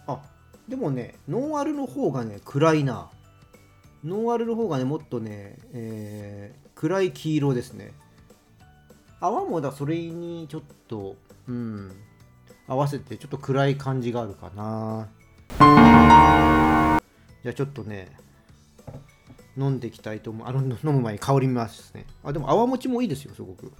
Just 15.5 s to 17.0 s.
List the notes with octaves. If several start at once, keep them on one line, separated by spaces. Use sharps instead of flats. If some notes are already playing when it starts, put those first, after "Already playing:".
D3 C6
D#2
A#5
D#2
A#5